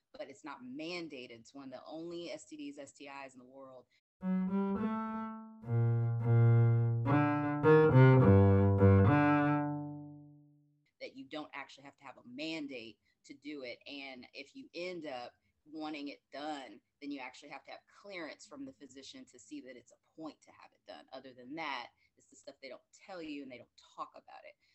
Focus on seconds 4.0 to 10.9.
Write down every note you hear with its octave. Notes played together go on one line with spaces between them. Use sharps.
F#3
G3
A3
A#2
A#2
D3
D#3
C3
G2
G2
D3